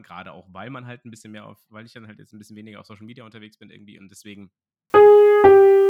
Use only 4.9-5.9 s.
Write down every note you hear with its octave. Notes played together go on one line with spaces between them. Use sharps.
G#4
G4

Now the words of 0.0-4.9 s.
gerade auch, weil man halt ein bisschen mehr auf, weil ich dann halt jetzt ein bisschen weniger auf Social Media unterwegs bin irgendwie und deswegen